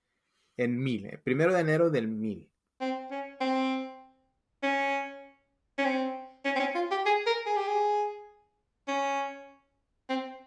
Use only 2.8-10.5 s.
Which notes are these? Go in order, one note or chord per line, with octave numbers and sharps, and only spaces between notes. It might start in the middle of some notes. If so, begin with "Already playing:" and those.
C4
C#4
C4
C#4
C#4
C4
C#4
C4
C#4
F4
G4
G#4
A#4
G#4
G4
G#4
C#4
C4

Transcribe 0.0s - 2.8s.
en mil. eh. Primero de enero del mil.